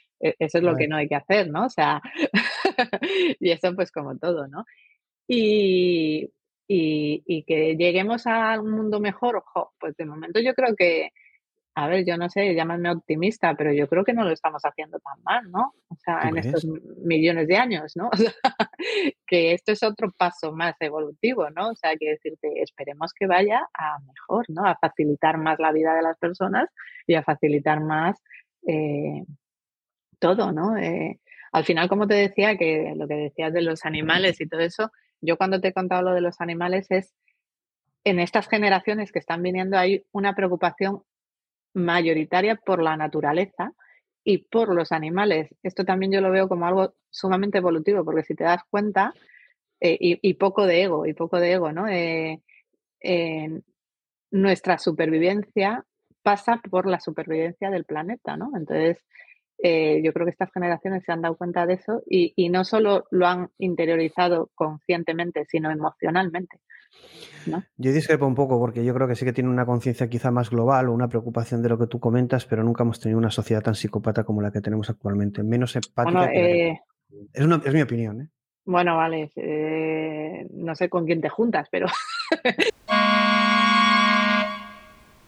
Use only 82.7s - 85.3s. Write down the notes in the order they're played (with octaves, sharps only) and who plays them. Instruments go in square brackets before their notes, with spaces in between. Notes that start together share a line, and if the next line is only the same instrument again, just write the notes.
[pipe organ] G#3 A#3 [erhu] C#6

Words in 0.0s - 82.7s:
E, eso es lo que no hay que hacer, ¿no? O sea, y eso pues como todo, ¿no? Y, y, y, que lleguemos a un mundo mejor, ojo, pues de momento yo creo que, a ver, yo no sé, llámame optimista, pero yo creo que no lo estamos haciendo tan mal, ¿no? O sea, en estos millones de años, ¿no? O sea, que esto es otro paso más evolutivo, ¿no? O sea, que decirte, esperemos que vaya a mejor, ¿no? A facilitar más la vida de las personas y a facilitar más eh, todo, ¿no? Eh, al final, como te decía, que lo que decías de los animales y todo eso, yo cuando te he contado lo de los animales es en estas generaciones que están viniendo hay una preocupación mayoritaria por la naturaleza y por los animales. Esto también yo lo veo como algo sumamente evolutivo, porque si te das cuenta, eh, y, poco de ego, y poco de ego, ¿no? Eh, nuestra supervivencia pasa por la supervivencia del planeta, ¿no? Entonces, eh, yo creo que estas generaciones se han dado cuenta de eso y, y, no solo lo han interiorizado conscientemente, sino emocionalmente. Yo discrepo un poco porque yo creo que sí que tiene una conciencia quizá más global o una preocupación de lo que tú comentas, pero nunca hemos tenido una sociedad tan psicópata como la que tenemos actualmente, menos empática. Eh, es, es, mi opinión. ¿eh? Bueno, vale, eh, no sé con quién te juntas, pero...